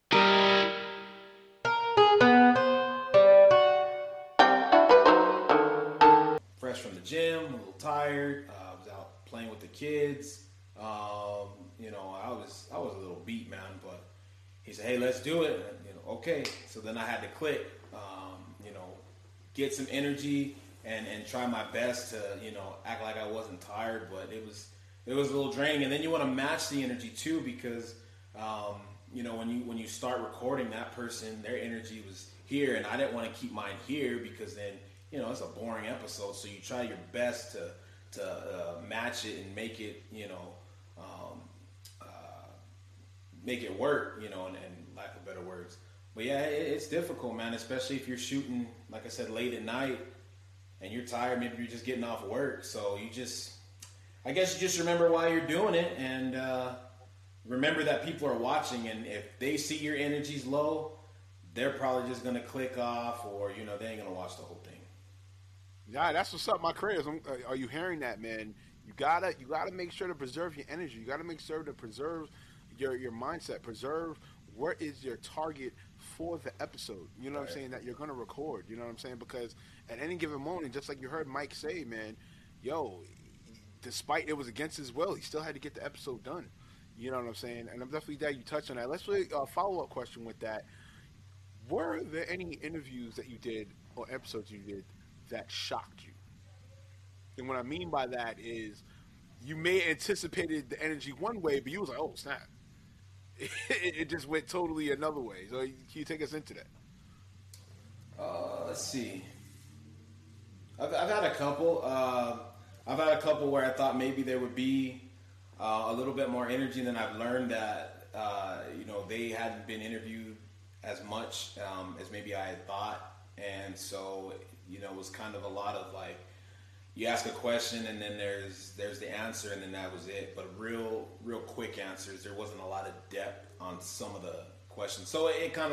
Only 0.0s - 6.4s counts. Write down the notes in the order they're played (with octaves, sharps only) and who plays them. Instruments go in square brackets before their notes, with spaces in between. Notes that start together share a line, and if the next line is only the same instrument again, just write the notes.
[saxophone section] G3 [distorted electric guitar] E4 D#5 [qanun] A#4
[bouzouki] A#4
G#4
B3
C5
G3
F#4
[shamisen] G3 C4 G5
D4 E4 F#4
G3 B4
F#3 D#4 C5
D3 D#3
D3 D#3 A5